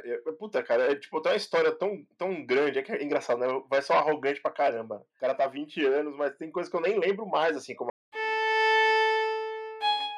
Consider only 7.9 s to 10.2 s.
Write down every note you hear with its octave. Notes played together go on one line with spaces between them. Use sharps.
A4
G#5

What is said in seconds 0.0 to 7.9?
Eu, puta, cara, é tipo, tem uma história tão, tão grande, é que é engraçado, né? Vai ser um arrogante pra caramba. O cara tá 20 anos, mas tem coisa que eu nem lembro mais, assim, como